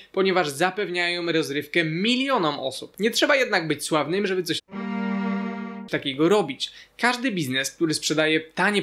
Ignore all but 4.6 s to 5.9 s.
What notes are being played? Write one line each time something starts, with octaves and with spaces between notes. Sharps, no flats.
G3 A#3